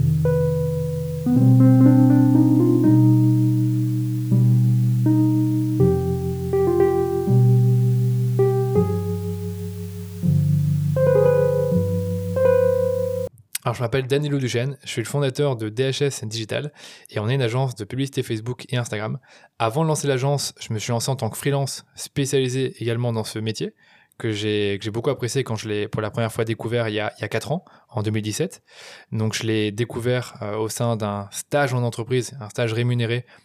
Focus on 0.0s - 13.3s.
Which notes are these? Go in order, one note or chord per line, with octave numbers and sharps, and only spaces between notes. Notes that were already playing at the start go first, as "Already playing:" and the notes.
Already playing: F2 C3 D#3
B4
B3
B2 G3 C4
C4
C4
D4
D4
D#4
F4
B2 G3 D#4
B2 G3
D#4
F2 C3 F3 G4
G4
F4
G4
B2 G3
G4
G2 F3 G#4
G2 D3 F3
C5
B4
G#4
B4
G2 F3
C5
B4